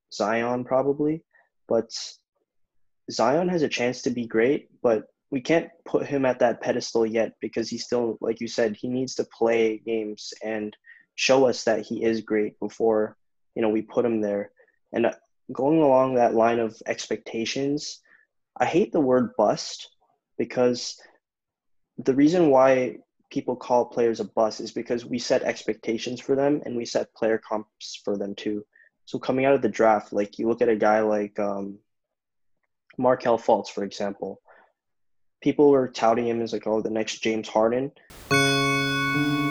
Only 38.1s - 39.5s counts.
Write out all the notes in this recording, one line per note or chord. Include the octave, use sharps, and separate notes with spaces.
C#3 C#6 F#6 C#7
D3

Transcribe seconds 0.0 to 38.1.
Zion probably. But Zion has a chance to be great, but we can't put him at that pedestal yet because he's still, like you said, he needs to play games and show us that he is great before you know we put him there. And uh, going along that line of expectations, I hate the word bust because the reason why people call players a bust is because we set expectations for them and we set player comps for them too. So coming out of the draft, like you look at a guy like um, Markelle Fultz, for example, people were touting him as like, oh, the next James Harden.